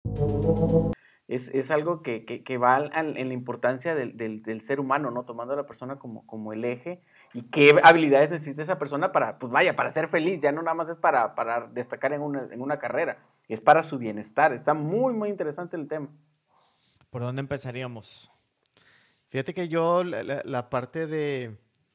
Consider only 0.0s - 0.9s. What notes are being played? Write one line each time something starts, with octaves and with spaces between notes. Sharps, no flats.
G#1
D3
G#2
D3
E3 G#3
E3
C4
E3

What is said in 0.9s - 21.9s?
Es, es algo que, que, que va en la importancia del, del, del, ser humano, ¿no? Tomando a la persona como, como el eje y qué habilidades necesita esa persona para, pues vaya, para ser feliz, ya no nada más es para, para destacar en una, en una carrera, es para su bienestar. Está muy, muy interesante el tema. ¿Por dónde empezaríamos? Fíjate que yo, la, la parte de,